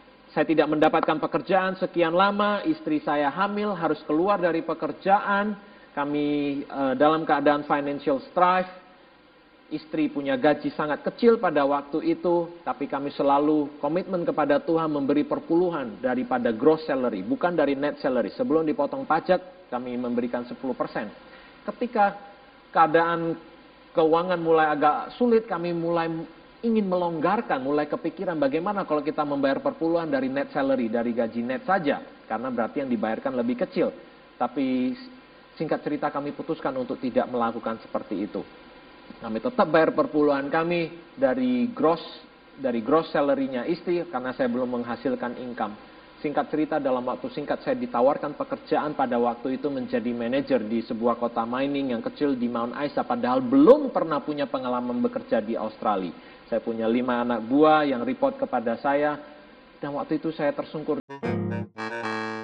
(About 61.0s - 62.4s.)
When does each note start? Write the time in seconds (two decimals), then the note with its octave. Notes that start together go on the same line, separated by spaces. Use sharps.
61.10 C#3
61.23 G#2 B2 F3 A#3
61.50 A#2
61.77 A2
61.90 A#2
62.03 A2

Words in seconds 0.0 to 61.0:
saya tidak mendapatkan pekerjaan sekian lama, istri saya hamil, harus keluar dari pekerjaan, kami uh, dalam keadaan financial strife, istri punya gaji sangat kecil pada waktu itu, tapi kami selalu komitmen kepada Tuhan memberi perpuluhan daripada gross salary, bukan dari net salary. Sebelum dipotong pajak, kami memberikan 10%. Ketika keadaan keuangan mulai agak sulit, kami mulai ingin melonggarkan, mulai kepikiran bagaimana kalau kita membayar perpuluhan dari net salary, dari gaji net saja, karena berarti yang dibayarkan lebih kecil. Tapi singkat cerita kami putuskan untuk tidak melakukan seperti itu. Kami tetap bayar perpuluhan kami dari gross dari gross salary-nya istri karena saya belum menghasilkan income. Singkat cerita dalam waktu singkat saya ditawarkan pekerjaan pada waktu itu menjadi manajer di sebuah kota mining yang kecil di Mount Isa padahal belum pernah punya pengalaman bekerja di Australia. Saya punya lima anak buah yang report kepada saya dan waktu itu saya tersungkur